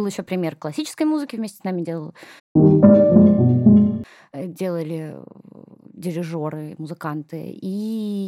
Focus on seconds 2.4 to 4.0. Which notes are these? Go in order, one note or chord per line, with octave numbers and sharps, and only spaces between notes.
D#3 G3
G#2 D5
F3
G#3
B2
G#3